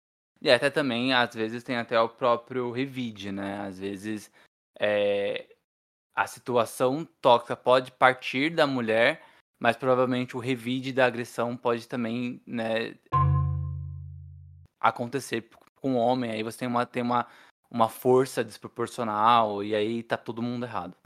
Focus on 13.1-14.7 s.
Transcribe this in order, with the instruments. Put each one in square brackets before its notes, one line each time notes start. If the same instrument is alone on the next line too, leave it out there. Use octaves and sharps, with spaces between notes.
[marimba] F2 C#3 C6